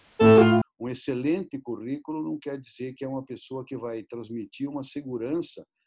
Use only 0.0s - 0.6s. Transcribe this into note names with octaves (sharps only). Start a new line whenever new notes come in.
A2 A4
F4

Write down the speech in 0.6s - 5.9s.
um excelente currículo não quer dizer que é uma pessoa que vai transmitir uma segurança